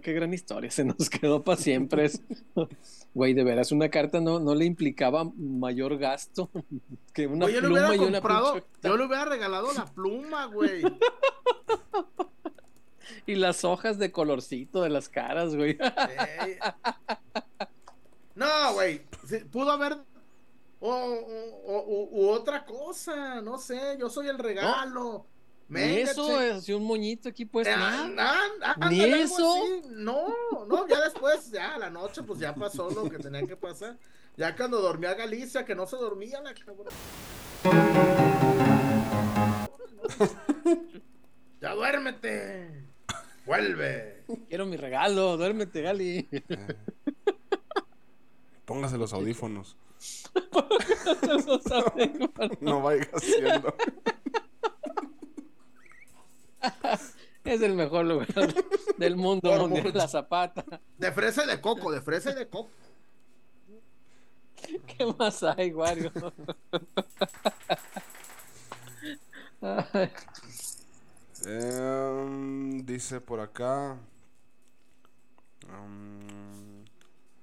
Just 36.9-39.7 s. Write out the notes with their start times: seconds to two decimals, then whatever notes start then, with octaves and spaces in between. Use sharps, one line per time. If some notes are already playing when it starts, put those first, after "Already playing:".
37.65 F#3
37.71 E3 G#3
37.94 D#3 F#3
38.18 C3 D#3
38.41 C3 D#3
38.60 C3
38.65 A2 C#3
38.89 A2
39.12 G#2
39.36 G#2